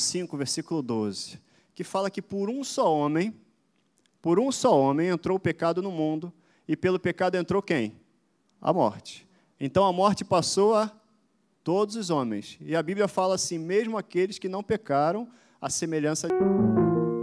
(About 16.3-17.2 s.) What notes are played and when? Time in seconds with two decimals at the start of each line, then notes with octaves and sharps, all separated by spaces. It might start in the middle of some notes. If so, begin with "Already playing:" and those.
Already playing: F#4
16.40 G3
16.58 A2
16.76 E3 F4
16.95 A#3